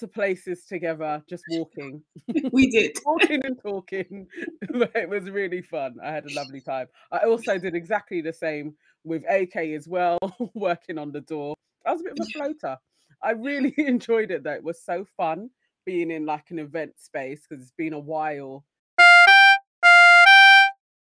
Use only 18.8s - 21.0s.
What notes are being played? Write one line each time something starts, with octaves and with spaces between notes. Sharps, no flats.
F5
G5
F5
G5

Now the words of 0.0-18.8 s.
of places together, just walking, we did. walking and talking. it was really fun. I had a lovely time. I also did exactly the same with AK as well, working on the door. I was a bit of a floater. I really enjoyed it though. It was so fun being in like an event space because it's been a while